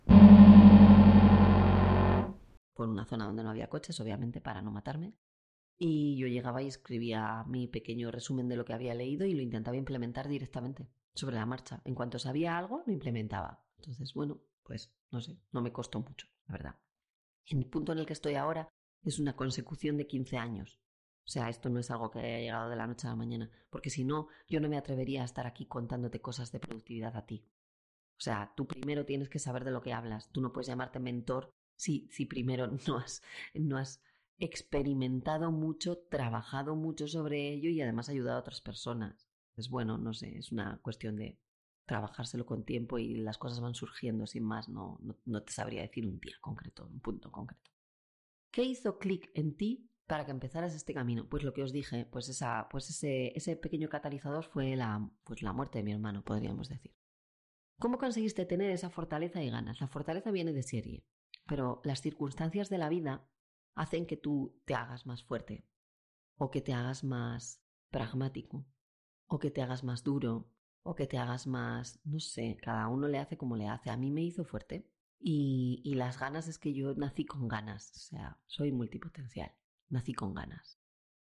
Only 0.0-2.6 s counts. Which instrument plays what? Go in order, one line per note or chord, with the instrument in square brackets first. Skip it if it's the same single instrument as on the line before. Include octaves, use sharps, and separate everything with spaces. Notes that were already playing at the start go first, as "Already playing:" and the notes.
[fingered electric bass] F#1 G3 G#3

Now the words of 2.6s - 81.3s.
por una zona donde no había coches, obviamente, para no matarme. Y yo llegaba y escribía mi pequeño resumen de lo que había leído y lo intentaba implementar directamente, sobre la marcha. En cuanto sabía algo, lo implementaba. Entonces, bueno, pues no sé, no me costó mucho, la verdad. El punto en el que estoy ahora es una consecución de 15 años. O sea, esto no es algo que haya llegado de la noche a la mañana, porque si no, yo no me atrevería a estar aquí contándote cosas de productividad a ti. O sea, tú primero tienes que saber de lo que hablas. Tú no puedes llamarte mentor si, si primero no has, no has experimentado mucho, trabajado mucho sobre ello y además ayudado a otras personas. Es bueno, no sé, es una cuestión de trabajárselo con tiempo y las cosas van surgiendo sin más. No, no, no te sabría decir un día concreto, un punto concreto. ¿Qué hizo clic en ti para que empezaras este camino? Pues lo que os dije, pues, esa, pues ese, ese pequeño catalizador fue la, pues la muerte de mi hermano, podríamos decir. ¿Cómo conseguiste tener esa fortaleza y ganas? La fortaleza viene de serie, pero las circunstancias de la vida hacen que tú te hagas más fuerte, o que te hagas más pragmático, o que te hagas más duro, o que te hagas más, no sé, cada uno le hace como le hace. A mí me hizo fuerte y, y las ganas es que yo nací con ganas, o sea, soy multipotencial nací con ganas.